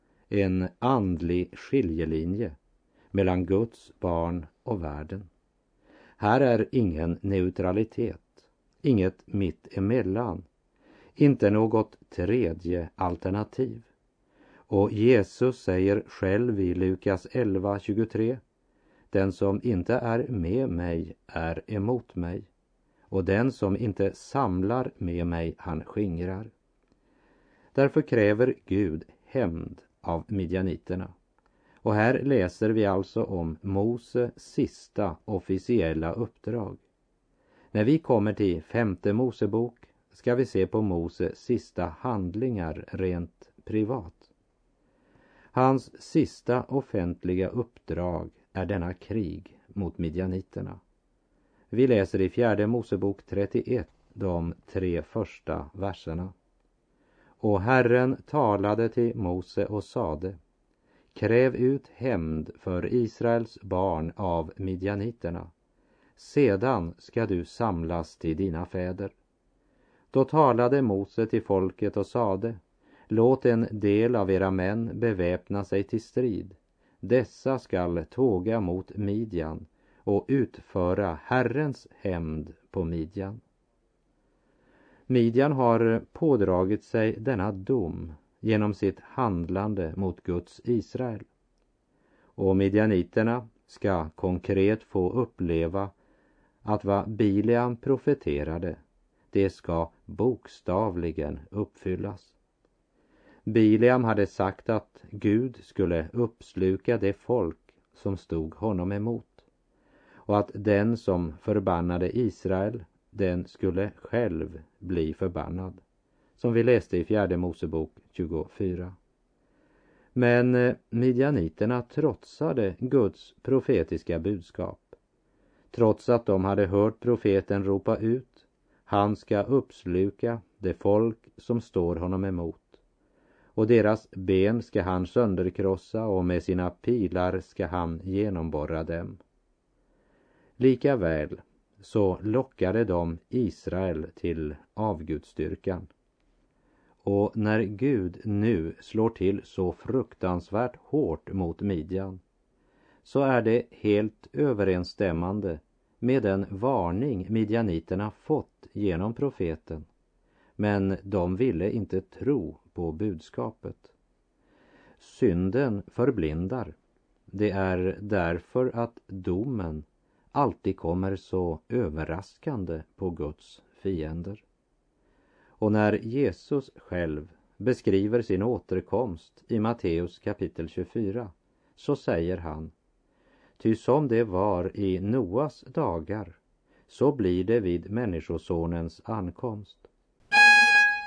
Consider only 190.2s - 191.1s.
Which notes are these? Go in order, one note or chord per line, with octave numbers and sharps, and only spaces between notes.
G#5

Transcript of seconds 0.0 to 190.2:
En andlig skiljelinje mellan Guds barn och världen. Här är ingen neutralitet, inget mitt emellan, inte något tredje alternativ. Och Jesus säger själv i Lukas 11.23 den som inte är med mig är emot mig och den som inte samlar med mig han skingrar. Därför kräver Gud hämnd av midjaniterna. Och här läser vi alltså om Mose sista officiella uppdrag. När vi kommer till femte Mosebok ska vi se på Mose sista handlingar rent privat. Hans sista offentliga uppdrag är denna krig mot midjaniterna. Vi läser i fjärde Mosebok 31 de tre första verserna. Och Herren talade till Mose och sade Kräv ut hämnd för Israels barn av midjaniterna. Sedan ska du samlas till dina fäder. Då talade Mose till folket och sade Låt en del av era män beväpna sig till strid. Dessa skall tåga mot Midjan och utföra Herrens hämnd på Midjan. Midjan har pådragit sig denna dom genom sitt handlande mot Guds Israel. Och midjaniterna ska konkret få uppleva att vad Bileam profeterade, det ska bokstavligen uppfyllas. Bileam hade sagt att Gud skulle uppsluka det folk som stod honom emot och att den som förbannade Israel, den skulle själv bli förbannad. Som vi läste i fjärde Mosebok 24. Men eh, midjaniterna trotsade Guds profetiska budskap. Trots att de hade hört profeten ropa ut, han ska uppsluka det folk som står honom emot och deras ben ska han sönderkrossa och med sina pilar ska han genomborra dem. Likaväl så lockade de Israel till avgudstyrkan. Och när Gud nu slår till så fruktansvärt hårt mot Midjan så är det helt överensstämmande med den varning midjaniterna fått genom profeten. Men de ville inte tro på budskapet. Synden förblindar. Det är därför att domen alltid kommer så överraskande på Guds fiender. Och när Jesus själv beskriver sin återkomst i Matteus kapitel 24 så säger han Ty som det var i Noas dagar så blir det vid Människosonens ankomst.